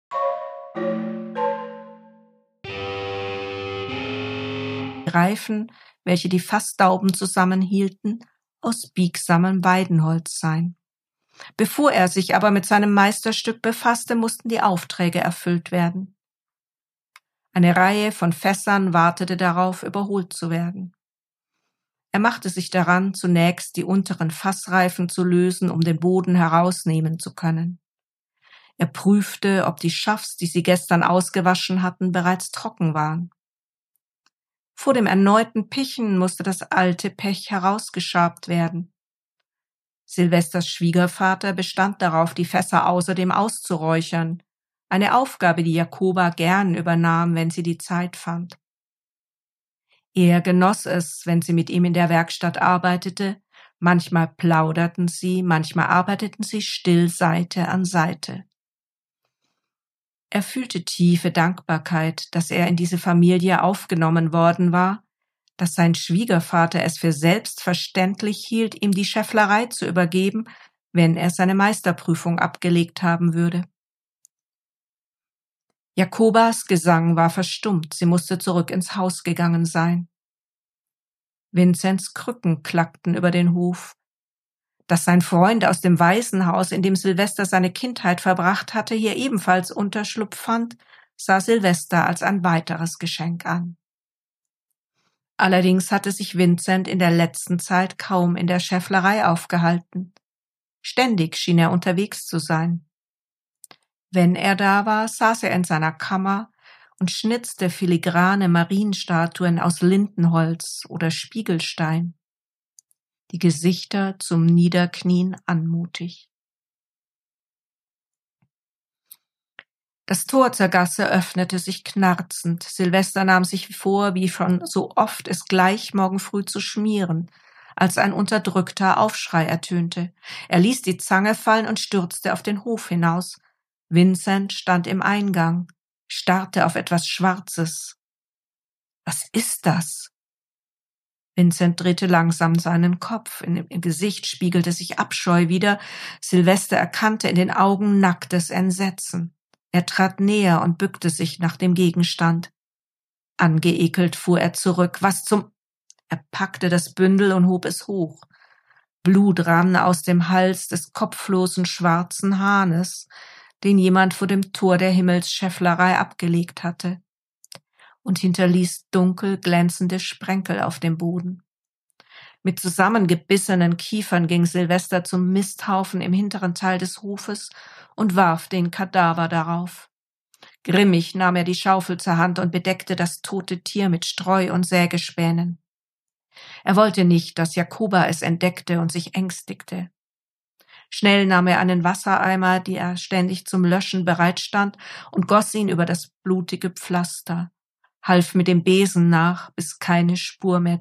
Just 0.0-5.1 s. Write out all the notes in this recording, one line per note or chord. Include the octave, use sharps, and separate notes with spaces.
C#5 D#5 F5 B5 C#6
F3 A3 E4 F4 C#5 D5
B4 C#5 A5 C6
G4 B4
C4 G#4